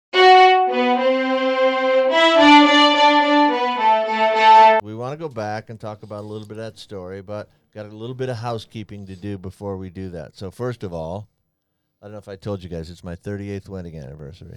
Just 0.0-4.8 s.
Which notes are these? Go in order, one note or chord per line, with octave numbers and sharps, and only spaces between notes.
F#4
B3 B4
C4 C5
E4 E5
D4 D5
D4 D5
D4 D5
D4 D5
B3 B4
A3 A4
A3 A4
A3 A4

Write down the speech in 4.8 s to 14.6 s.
We want to go back and talk about a little bit of that story, but got a little bit of housekeeping to do before we do that. So, first of all, I don't know if I told you guys it's my 38th wedding anniversary.